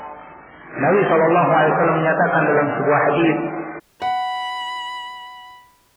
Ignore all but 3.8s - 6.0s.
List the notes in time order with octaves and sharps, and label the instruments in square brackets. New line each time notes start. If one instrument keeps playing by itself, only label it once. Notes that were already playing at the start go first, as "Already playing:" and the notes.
[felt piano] F#5 [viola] B5